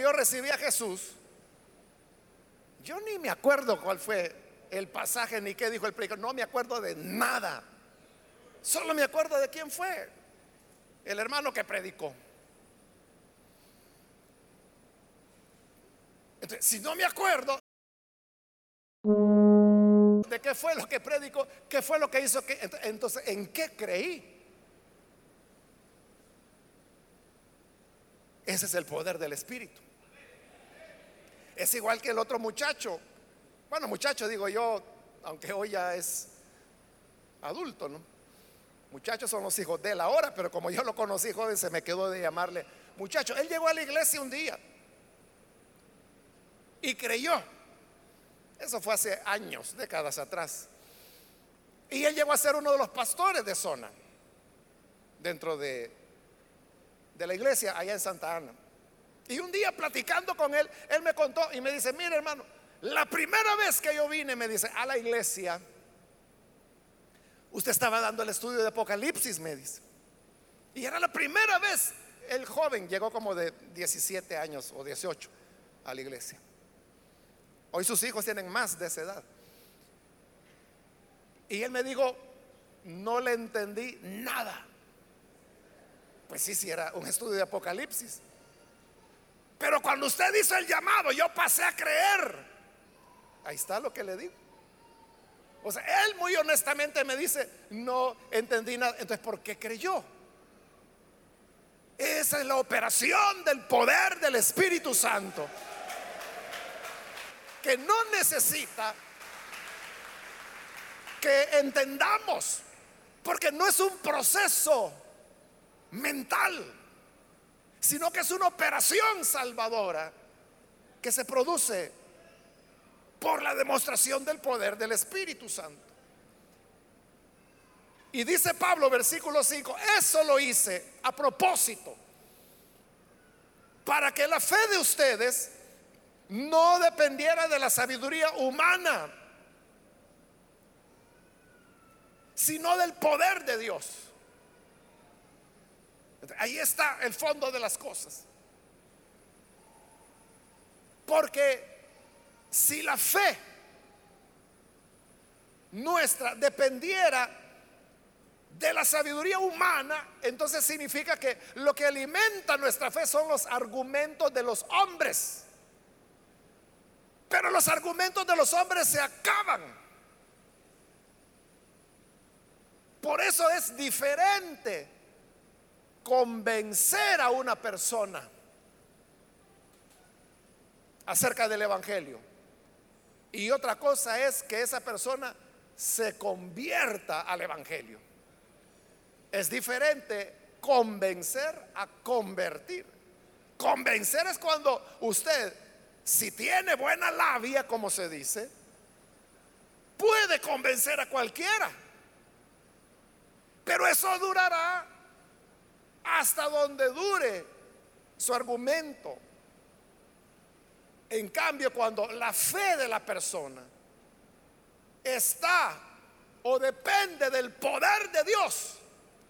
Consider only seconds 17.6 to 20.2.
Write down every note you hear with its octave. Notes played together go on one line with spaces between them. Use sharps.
G#3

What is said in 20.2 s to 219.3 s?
de qué fue lo que predicó, qué fue lo que hizo, que, entonces, ¿en qué creí? Ese es el poder del Espíritu. Es igual que el otro muchacho. Bueno, muchacho digo yo, aunque hoy ya es adulto, ¿no? Muchachos son los hijos de él ahora, pero como yo lo conocí joven, se me quedó de llamarle muchacho. Él llegó a la iglesia un día y creyó. Eso fue hace años, décadas atrás. Y él llegó a ser uno de los pastores de zona dentro de, de la iglesia allá en Santa Ana. Y un día platicando con él, él me contó y me dice, mire hermano, la primera vez que yo vine, me dice, a la iglesia, usted estaba dando el estudio de Apocalipsis, me dice. Y era la primera vez, el joven llegó como de 17 años o 18 a la iglesia. Hoy sus hijos tienen más de esa edad. Y él me dijo, no le entendí nada. Pues sí, sí, era un estudio de Apocalipsis. Pero cuando usted hizo el llamado, yo pasé a creer. Ahí está lo que le digo. O sea, él muy honestamente me dice, no entendí nada. Entonces, ¿por qué creyó? Esa es la operación del poder del Espíritu Santo que no necesita que entendamos, porque no es un proceso mental, sino que es una operación salvadora que se produce por la demostración del poder del Espíritu Santo. Y dice Pablo, versículo 5, eso lo hice a propósito, para que la fe de ustedes no dependiera de la sabiduría humana, sino del poder de Dios. Ahí está el fondo de las cosas. Porque si la fe nuestra dependiera de la sabiduría humana, entonces significa que lo que alimenta nuestra fe son los argumentos de los hombres. Pero los argumentos de los hombres se acaban. Por eso es diferente convencer a una persona acerca del Evangelio. Y otra cosa es que esa persona se convierta al Evangelio. Es diferente convencer a convertir. Convencer es cuando usted si tiene buena labia, como se dice, puede convencer a cualquiera. Pero eso durará hasta donde dure su argumento. En cambio, cuando la fe de la persona está o depende del poder de Dios,